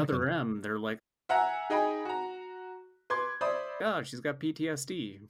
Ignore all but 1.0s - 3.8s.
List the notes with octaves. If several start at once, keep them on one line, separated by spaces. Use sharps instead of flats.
E5 F#5 G#5 A#5
D#4 G#4 D#5 G5 G#5 B5
F#4 A#5
B4 C6 D6 G#6
C5 D5 E5 B5 D#6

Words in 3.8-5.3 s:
oh, she's got PTSD